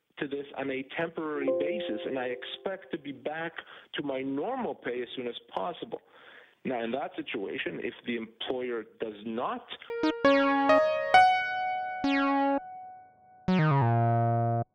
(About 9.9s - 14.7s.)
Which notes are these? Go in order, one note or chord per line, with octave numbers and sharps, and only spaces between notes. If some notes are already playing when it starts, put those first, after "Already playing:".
Already playing: A#4
D#4
C#4 C#5
D#5
F#5
C#4
F#3
D#3
C#3
A#2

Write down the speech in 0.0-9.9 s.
to this on a temporary basis, and I expect to be back to my normal pay as soon as possible. Now, in that situation, if the employer does not